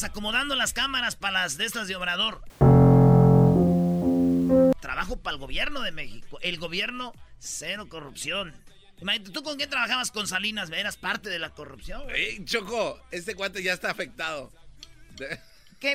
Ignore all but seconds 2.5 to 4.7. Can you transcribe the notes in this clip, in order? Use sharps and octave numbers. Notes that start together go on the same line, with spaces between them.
F1
F2
F3
F2
C4